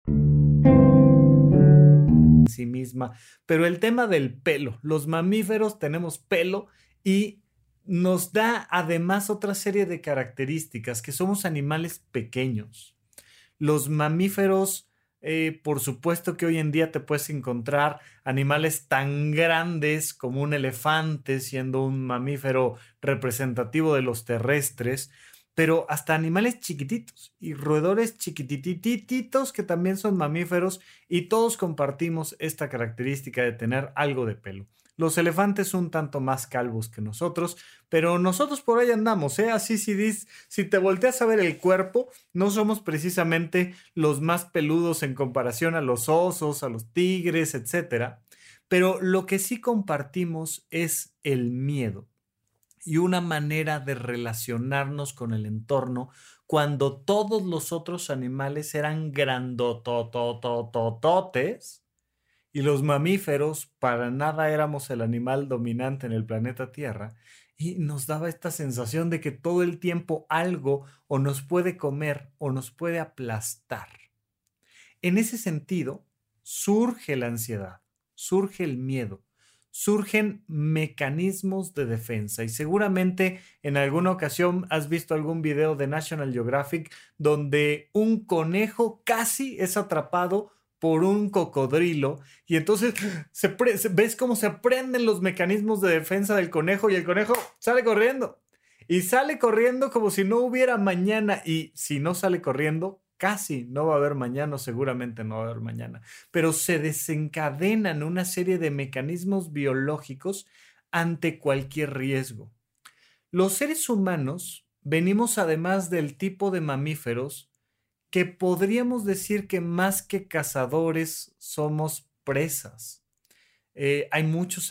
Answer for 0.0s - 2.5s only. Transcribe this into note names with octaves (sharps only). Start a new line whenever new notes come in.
D2
G1 G2 E3 C4
D3 F#3
D#2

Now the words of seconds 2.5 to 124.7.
sí misma, pero el tema del pelo. Los mamíferos tenemos pelo y nos da además otra serie de características, que somos animales pequeños. Los mamíferos eh, por supuesto que hoy en día te puedes encontrar animales tan grandes como un elefante, siendo un mamífero representativo de los terrestres, pero hasta animales chiquititos y roedores chiquitititos que también son mamíferos y todos compartimos esta característica de tener algo de pelo. Los elefantes son un tanto más calvos que nosotros, pero nosotros por ahí andamos, ¿eh? Así si, dis, si te volteas a ver el cuerpo, no somos precisamente los más peludos en comparación a los osos, a los tigres, etc. Pero lo que sí compartimos es el miedo y una manera de relacionarnos con el entorno cuando todos los otros animales eran grandotototototes y los mamíferos para nada éramos el animal dominante en el planeta Tierra y nos daba esta sensación de que todo el tiempo algo o nos puede comer o nos puede aplastar. En ese sentido, surge la ansiedad, surge el miedo, surgen mecanismos de defensa y seguramente en alguna ocasión has visto algún video de National Geographic donde un conejo casi es atrapado por un cocodrilo y entonces ves cómo se prenden los mecanismos de defensa del conejo y el conejo sale corriendo. Y sale corriendo como si no hubiera mañana y si no sale corriendo, casi no va a haber mañana, seguramente no va a haber mañana, pero se desencadenan una serie de mecanismos biológicos ante cualquier riesgo. Los seres humanos venimos además del tipo de mamíferos que podríamos decir que más que cazadores somos presas. Eh, hay muchos